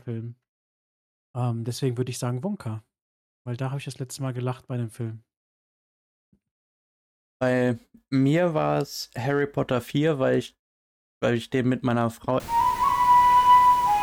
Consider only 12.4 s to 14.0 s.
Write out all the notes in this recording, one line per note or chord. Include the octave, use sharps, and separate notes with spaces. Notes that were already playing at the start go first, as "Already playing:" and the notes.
A#5
B5
B5
C#6
B5
G#5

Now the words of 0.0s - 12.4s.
Film. Ähm, deswegen würde ich sagen Wonka. Weil da habe ich das letzte Mal gelacht bei dem Film. Bei mir war es Harry Potter 4, weil ich, weil ich den mit meiner Frau